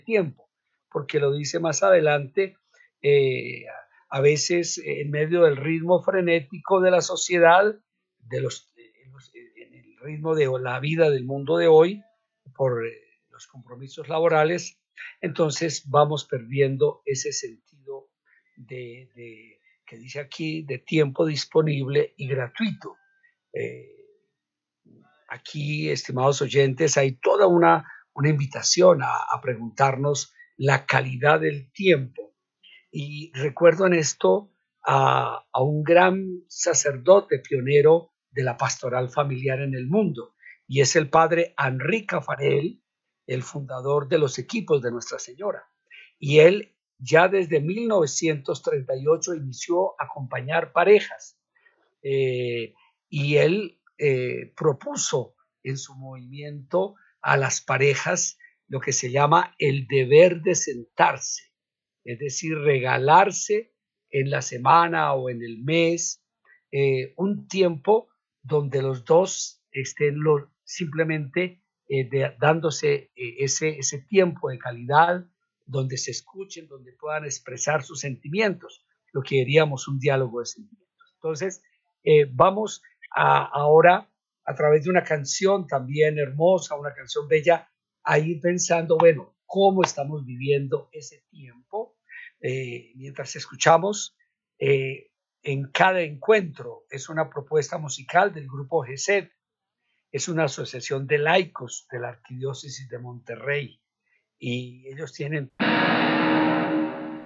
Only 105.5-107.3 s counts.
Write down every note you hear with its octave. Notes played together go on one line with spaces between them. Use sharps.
A#3 D#4 B4 C#5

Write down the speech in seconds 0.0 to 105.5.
tiempo, porque lo dice más adelante, a veces en medio del ritmo frenético de la sociedad, de los, en el ritmo de la vida del mundo de hoy, por los compromisos laborales, entonces vamos perdiendo ese sentido de que dice aquí de tiempo disponible y gratuito. Eh, aquí, estimados oyentes, hay toda una, una invitación a, a preguntarnos la calidad del tiempo. Y recuerdo en esto a, a, un gran sacerdote pionero de la pastoral familiar en el mundo, y es el padre Henri Cafarel, el fundador de los equipos de Nuestra Señora. Y él ya desde 1938 inició a acompañar parejas eh, y él eh, propuso en su movimiento a las parejas lo que se llama el deber de sentarse, es decir, regalarse en la semana o en el mes eh, un tiempo donde los dos estén lo, simplemente dándose ese, ese tiempo de calidad, donde se escuchen, donde puedan expresar sus sentimientos, lo que diríamos un diálogo de sentimientos. Entonces, eh, vamos ahora a través de una canción también hermosa, una canción bella, a ir pensando, bueno, cómo estamos viviendo ese tiempo eh, mientras escuchamos. Eh, en cada encuentro es una propuesta musical del grupo GESED, es una asociación de laicos de la Arquidiócesis de Monterrey y ellos tienen